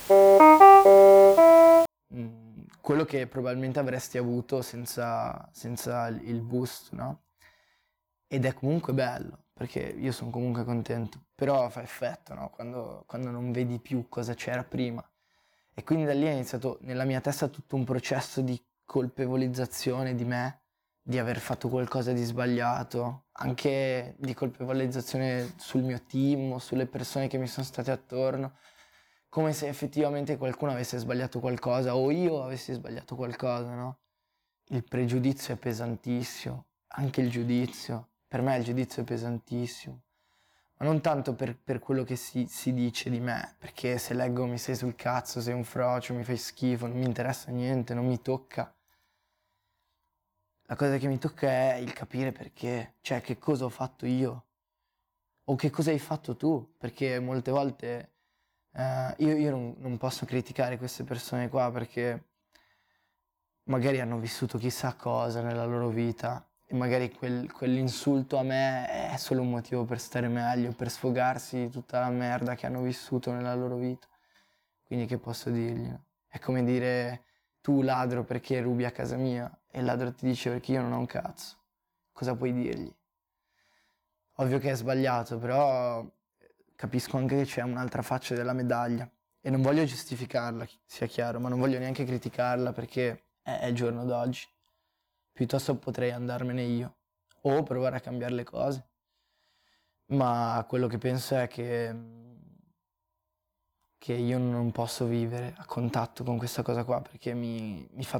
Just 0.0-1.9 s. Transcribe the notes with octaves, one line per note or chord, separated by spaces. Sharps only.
G3
D#4
G4
G3
E4